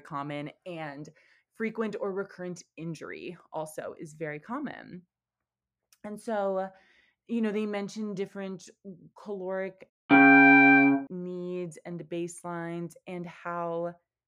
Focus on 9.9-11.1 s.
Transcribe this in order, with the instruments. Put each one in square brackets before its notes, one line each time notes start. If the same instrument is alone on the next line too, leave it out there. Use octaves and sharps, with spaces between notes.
[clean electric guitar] C#3 [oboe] G5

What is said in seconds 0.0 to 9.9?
common and frequent or recurrent injury also is very common. And so, you know, they mentioned different caloric